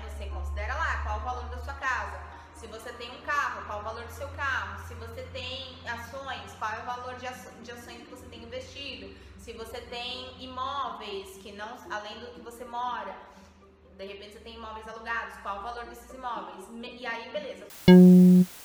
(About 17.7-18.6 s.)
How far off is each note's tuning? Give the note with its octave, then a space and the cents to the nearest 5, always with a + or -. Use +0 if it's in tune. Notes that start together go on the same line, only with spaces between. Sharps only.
F#3 -35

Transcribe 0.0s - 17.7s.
você considera lá qual o valor da sua casa. Se você tem um carro, qual o valor do seu carro? Se você tem ações, qual é o valor de ações que você tem investido? Se você tem imóveis que não, além do que você mora, de repente você tem imóveis alugados, qual o valor desses imóveis? E aí, beleza,